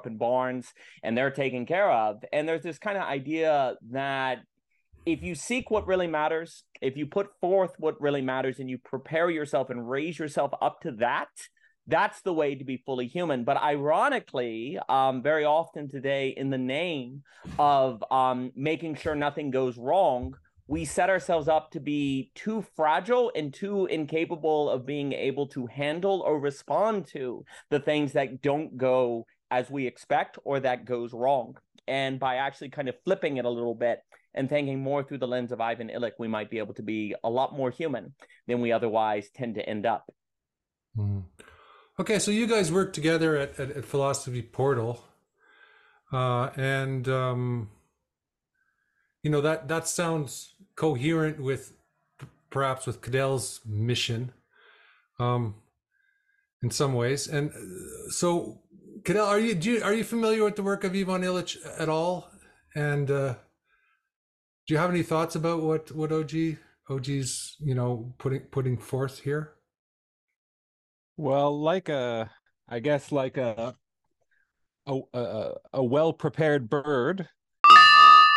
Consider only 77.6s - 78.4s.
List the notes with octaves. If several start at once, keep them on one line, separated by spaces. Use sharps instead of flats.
D6
D#6
A6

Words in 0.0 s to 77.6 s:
up in barns, and they're taken care of. And there's this kind of idea that if you seek what really matters, if you put forth what really matters and you prepare yourself and raise yourself up to that, that's the way to be fully human. But ironically, um, very often today, in the name of um, making sure nothing goes wrong, we set ourselves up to be too fragile and too incapable of being able to handle or respond to the things that don't go as we expect or that goes wrong. And by actually kind of flipping it a little bit and thinking more through the lens of Ivan Illich, we might be able to be a lot more human than we otherwise tend to end up. Mm. Okay, so you guys work together at, at, at Philosophy Portal, uh, and um, you know that that sounds coherent with perhaps with Cadell's mission, um, in some ways. And uh, so, Cadell, are you, you are you familiar with the work of Ivan Illich at all? And uh, do you have any thoughts about what what OG OG's you know putting putting forth here? Well, like a, I guess like a, a a, a well prepared bird,